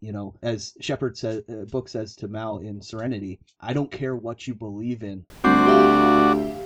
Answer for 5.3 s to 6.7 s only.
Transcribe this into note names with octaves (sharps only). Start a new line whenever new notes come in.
D2 G3 C4 F#4 D5 C6
G4 E5 F5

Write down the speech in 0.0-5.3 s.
You know, as Shepard says, uh, book says to Mal in Serenity, I don't care what you believe in.